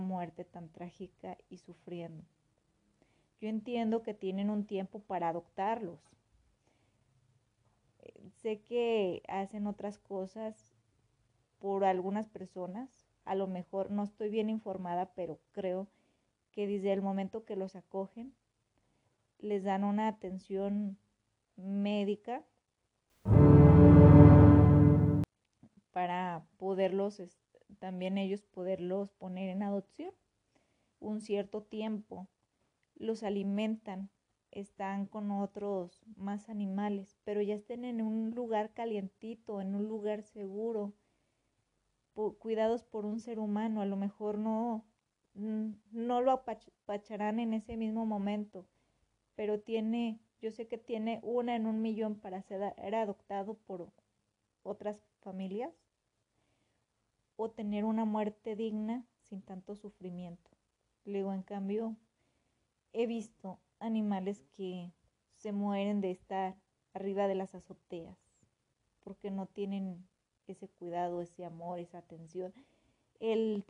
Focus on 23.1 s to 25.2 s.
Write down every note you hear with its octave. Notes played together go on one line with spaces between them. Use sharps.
G#1 E2 D3 F#3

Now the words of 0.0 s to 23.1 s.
muerte tan trágica y sufriendo. Yo entiendo que tienen un tiempo para adoptarlos. Sé que hacen otras cosas por algunas personas. A lo mejor no estoy bien informada, pero creo que desde el momento que los acogen, les dan una atención médica